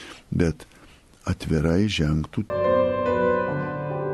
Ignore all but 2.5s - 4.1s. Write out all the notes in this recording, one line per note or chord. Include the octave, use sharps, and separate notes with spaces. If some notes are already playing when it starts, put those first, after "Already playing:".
Already playing: G1 F#3 C5 D5
B3 C5
F#3 B4
D3
G4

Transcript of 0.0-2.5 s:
bet atvirai žengtų